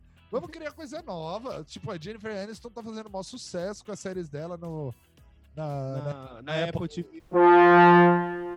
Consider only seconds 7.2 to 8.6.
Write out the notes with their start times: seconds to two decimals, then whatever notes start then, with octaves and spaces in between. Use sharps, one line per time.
7.33 F3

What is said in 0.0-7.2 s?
Vamos criar coisa nova. Tipo, a Jennifer Aniston tá fazendo maior sucesso com as séries dela no, na, na, Na, na Apple Apple- TV.